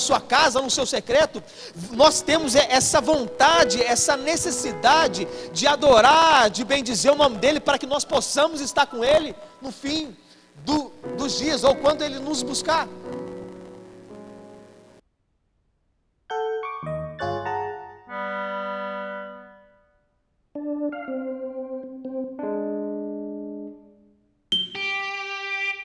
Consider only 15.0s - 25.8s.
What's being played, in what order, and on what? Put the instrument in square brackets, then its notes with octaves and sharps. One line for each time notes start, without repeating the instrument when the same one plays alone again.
[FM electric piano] A4 F#5 G6
C#6 D6
D#2 D#5
G1 F4 G#4 C#5 F#6 A6
G#4 F#5 A5 A#5
[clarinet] G3 [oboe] B3
[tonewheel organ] D4
F5
C4
C4
[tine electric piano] G#3 D4
[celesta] G7
[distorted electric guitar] G4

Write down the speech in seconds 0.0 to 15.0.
sua casa, ou no seu secreto, nós temos essa vontade, essa necessidade de adorar, de bendizer o nome dEle, para que nós possamos estar com Ele no fim do, dos dias, ou quando Ele nos buscar.